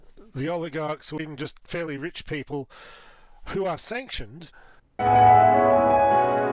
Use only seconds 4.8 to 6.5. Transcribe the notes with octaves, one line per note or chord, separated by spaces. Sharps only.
A2 G#3 B3 E4 F#5
G#5
F#5
E5
C#5
G#5
G#5
B2 G#3 C#4 F#4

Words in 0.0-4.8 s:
the oligarchs or even just fairly rich people, who are sanctioned,